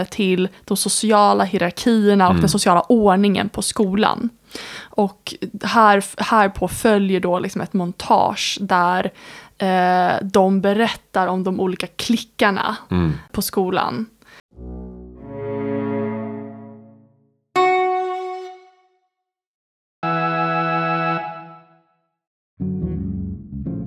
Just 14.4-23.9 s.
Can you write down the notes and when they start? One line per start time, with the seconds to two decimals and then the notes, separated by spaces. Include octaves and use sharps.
14.53 B1
15.21 A2 C#3
17.56 F#4
20.03 E3 E5 F#5 G#5 E6
22.60 F#2 D3 F#3
22.80 A#1 D#2 E3 F#3
22.95 F#1 C#2
23.52 C#2
23.65 A#1 A2 C#3 F3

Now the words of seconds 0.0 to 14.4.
till de sociala hierarkierna och Mm. den sociala ordningen på skolan. Och här, här på följer då liksom ett montage där eh, de berättar om de olika klickarna Mm. på skolan.